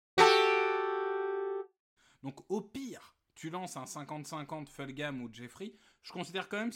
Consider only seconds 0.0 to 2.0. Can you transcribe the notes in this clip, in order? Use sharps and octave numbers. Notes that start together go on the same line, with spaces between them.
F#4 G4 A4